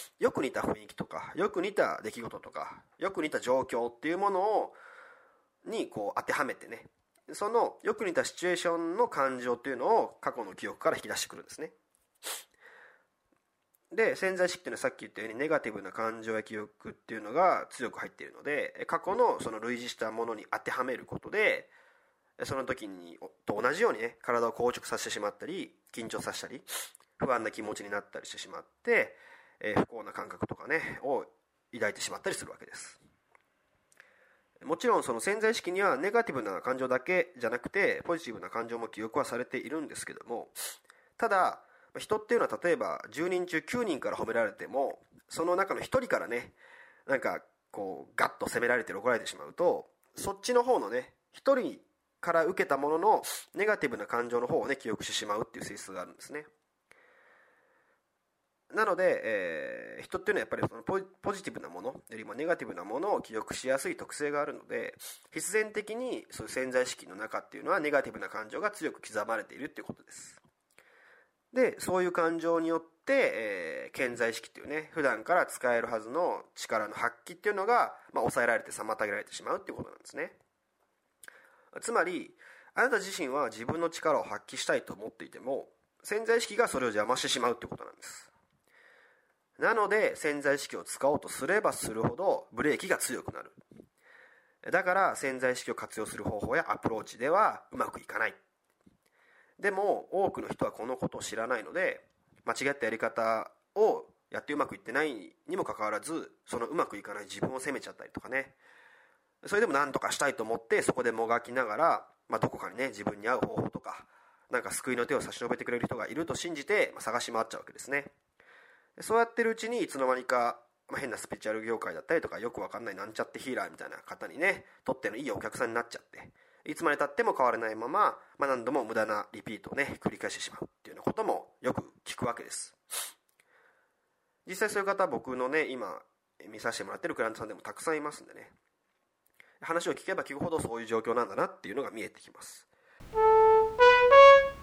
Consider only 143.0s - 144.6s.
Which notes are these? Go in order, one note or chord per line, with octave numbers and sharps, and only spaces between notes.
A4
B4
C#5